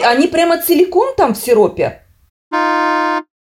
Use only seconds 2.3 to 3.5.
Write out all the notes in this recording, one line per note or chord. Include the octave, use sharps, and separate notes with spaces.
D#4 F4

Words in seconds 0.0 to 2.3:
они прямо целиком там в сиропе?